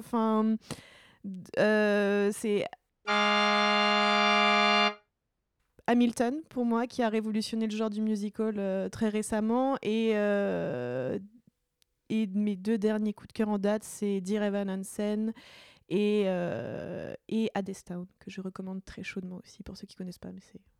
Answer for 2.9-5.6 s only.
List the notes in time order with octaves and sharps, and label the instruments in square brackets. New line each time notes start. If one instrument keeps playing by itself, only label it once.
[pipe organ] G#3 F5 D6 F6